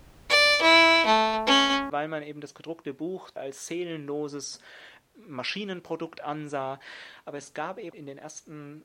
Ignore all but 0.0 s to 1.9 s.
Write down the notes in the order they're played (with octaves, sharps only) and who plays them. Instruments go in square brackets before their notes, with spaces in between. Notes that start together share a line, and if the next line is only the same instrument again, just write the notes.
[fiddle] D5
E4
A3
C#4